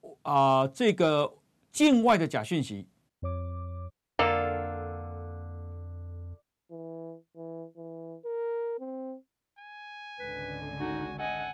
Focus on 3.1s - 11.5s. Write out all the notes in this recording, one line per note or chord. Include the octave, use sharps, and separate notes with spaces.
F2 C#5 D6
F2 D3 A#3 F4 A4
E3
E3
E3
A#4
C4
G#5
G#1 C#2 D3 B4
D#4 F#4
A4 D#5 F#5 G#5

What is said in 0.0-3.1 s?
啊、呃，这个境外的假讯息